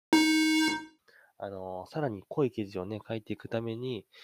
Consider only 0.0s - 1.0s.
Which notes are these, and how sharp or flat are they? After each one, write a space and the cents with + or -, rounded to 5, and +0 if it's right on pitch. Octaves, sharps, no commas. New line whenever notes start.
D#4 +15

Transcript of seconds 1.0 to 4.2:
あの、さらに濃い記事をね、書いていくために、